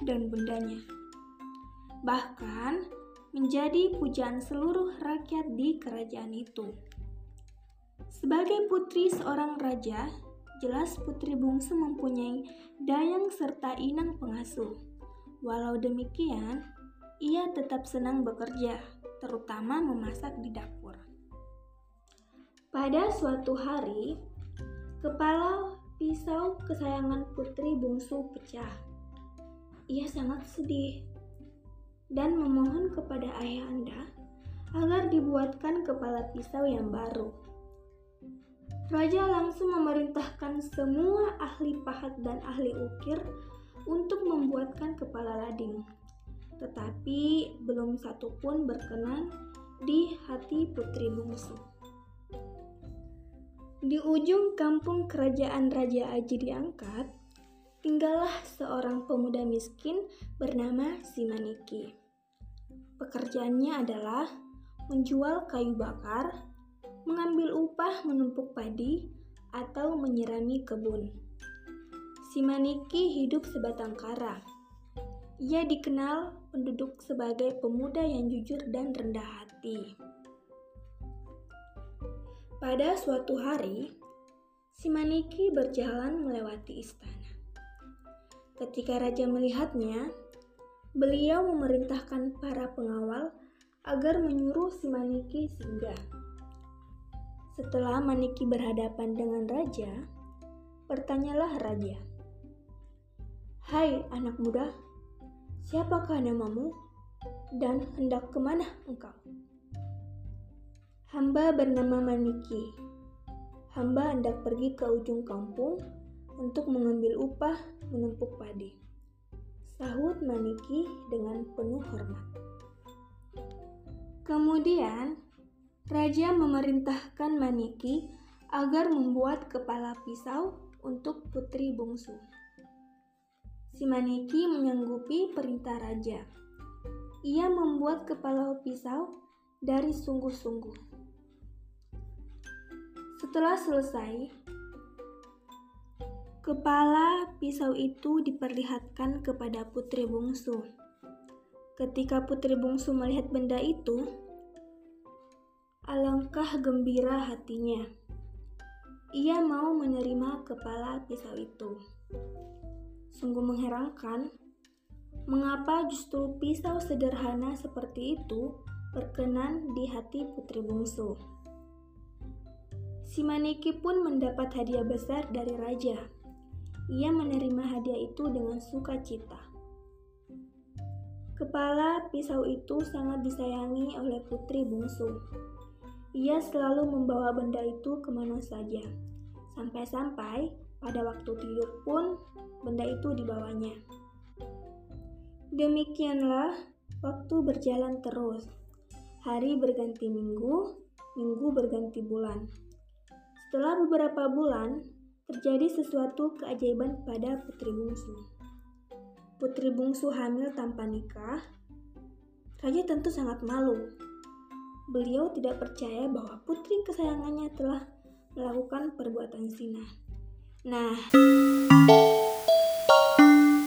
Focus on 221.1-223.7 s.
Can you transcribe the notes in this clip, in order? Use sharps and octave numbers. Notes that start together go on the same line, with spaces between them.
C#4 C5 D#6 E6
D#3 C#4 B5 D6 F7
A4 E5 F#5 G5 A5
E5
C#5 D#5 G5 A#5 C#6 F6
D4 G5 D6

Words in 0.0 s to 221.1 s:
dan bundanya. Bahkan menjadi pujaan seluruh rakyat di kerajaan itu. Sebagai putri seorang raja, jelas putri bungsu mempunyai dayang serta inang pengasuh. Walau demikian, ia tetap senang bekerja, terutama memasak di dapur. Pada suatu hari, kepala pisau kesayangan putri bungsu pecah. Ia sangat sedih dan memohon kepada ayah anda agar dibuatkan kepala pisau yang baru. Raja langsung memerintahkan semua ahli pahat dan ahli ukir untuk membuatkan kepala lading tetapi belum satu pun berkenan di hati putri bungsu. Di ujung kampung kerajaan Raja Aji diangkat, tinggallah seorang pemuda miskin bernama Simaniki. Pekerjaannya adalah menjual kayu bakar, mengambil upah menumpuk padi, atau menyirami kebun. Simaniki hidup sebatang kara ia dikenal penduduk sebagai pemuda yang jujur dan rendah hati. Pada suatu hari, Simaniki berjalan melewati istana. Ketika raja melihatnya, beliau memerintahkan para pengawal agar menyuruh Simaniki singgah. Setelah Maniki berhadapan dengan raja, bertanyalah raja, "Hai anak muda, Siapakah namamu dan hendak ke mana engkau? Hamba bernama Maniki. Hamba hendak pergi ke ujung kampung untuk mengambil upah menumpuk padi. Sahut Maniki dengan penuh hormat. Kemudian, Raja memerintahkan Maniki agar membuat kepala pisau untuk putri bungsu. Si Maniki menyanggupi perintah raja. Ia membuat kepala pisau dari sungguh-sungguh. Setelah selesai, kepala pisau itu diperlihatkan kepada putri bungsu. Ketika putri bungsu melihat benda itu, alangkah gembira hatinya. Ia mau menerima kepala pisau itu. Sungguh mengherankan, mengapa justru pisau sederhana seperti itu berkenan di hati putri bungsu. Si Maniki pun mendapat hadiah besar dari raja. Ia menerima hadiah itu dengan sukacita. Kepala pisau itu sangat disayangi oleh putri bungsu. Ia selalu membawa benda itu ke mana saja, sampai-sampai pada waktu tidur pun benda itu dibawanya. Demikianlah waktu berjalan terus. Hari berganti minggu, minggu berganti bulan. Setelah beberapa bulan, terjadi sesuatu keajaiban pada putri bungsu. Putri bungsu hamil tanpa nikah. Raja tentu sangat malu. Beliau tidak percaya bahwa putri kesayangannya telah melakukan perbuatan zina. Nah,